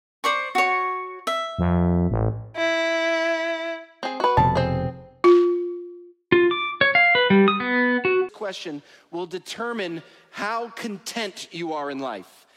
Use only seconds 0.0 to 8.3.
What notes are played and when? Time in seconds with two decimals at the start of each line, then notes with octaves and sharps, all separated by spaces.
0.24 C5 D5 C#6
0.55 F#4 C#5
1.27 E5
1.59 F2
2.10 A1
2.57 E4
4.03 C4 G#4
4.20 F#4 B4
4.37 F1 B2 A5
4.55 C4 G#4
5.24 F4
6.32 F4
6.51 D6
6.81 C#5
6.95 F5
7.15 B4
7.30 G3
7.48 D#6
7.60 B3
8.05 F#4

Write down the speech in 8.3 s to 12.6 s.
question will determine how content you are in life.